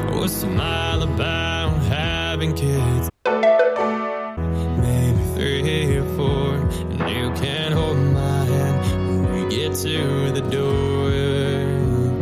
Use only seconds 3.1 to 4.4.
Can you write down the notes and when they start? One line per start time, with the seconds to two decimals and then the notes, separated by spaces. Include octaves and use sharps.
3.26 A3 F#4 A4 B4 D5
3.43 E5
3.59 B4
3.76 A3 F#4 A4 D5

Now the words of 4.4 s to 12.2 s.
Maybe three or four. And you can hold my hand when we get to the door.